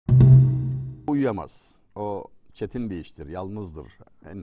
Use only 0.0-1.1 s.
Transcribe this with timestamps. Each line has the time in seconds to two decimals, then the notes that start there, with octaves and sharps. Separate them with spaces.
0.09 B2
0.20 C3
0.32 D#4